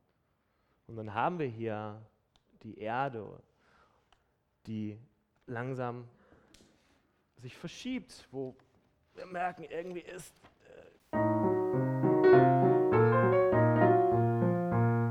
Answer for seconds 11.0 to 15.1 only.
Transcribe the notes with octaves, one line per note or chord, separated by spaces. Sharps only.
A2 D#4
F#3
C3
D#3 F#3
F#4
C3 F4
D#3 F#3
A#2 A4
C5
F#3
C#5
A#2 D#4
D#4
F#3 F4
A#2
F3
A#2